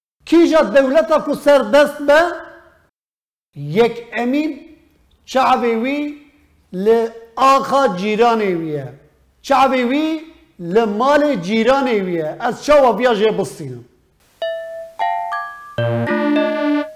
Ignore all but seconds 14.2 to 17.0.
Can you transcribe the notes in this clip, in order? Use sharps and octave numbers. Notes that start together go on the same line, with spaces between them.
E5
F5 G5 A5
D6 G#6
A#2 D5
A3 D4 F4 A#6
D#5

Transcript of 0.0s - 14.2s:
کیجا دولتا کو سر دست به؟ یک امین چعبی وی ل آخا جیرانی ویه چعبی وی ل مال جیرانی ویه از چاوا بیا جه بستینم